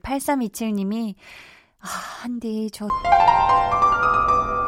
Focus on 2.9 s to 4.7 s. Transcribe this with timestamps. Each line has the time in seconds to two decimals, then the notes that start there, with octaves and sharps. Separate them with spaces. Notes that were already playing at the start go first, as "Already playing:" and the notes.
Already playing: C6
3.05 F5
3.12 G5
3.20 A5
3.27 A#5
3.49 C6
3.71 D6
3.82 D6
3.92 F6
4.03 D#6
4.14 D#6
4.28 D6